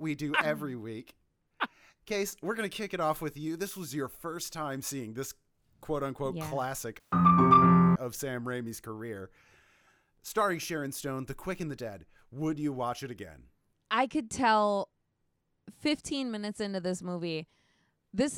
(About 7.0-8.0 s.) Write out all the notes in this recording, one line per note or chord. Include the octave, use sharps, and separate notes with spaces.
F2 D#6
D6
C3 F3 C#6
D6
F2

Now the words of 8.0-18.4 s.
of Sam Raimi's career. Starring Sharon Stone, The Quick and the Dead. Would you watch it again? I could tell 15 minutes into this movie, this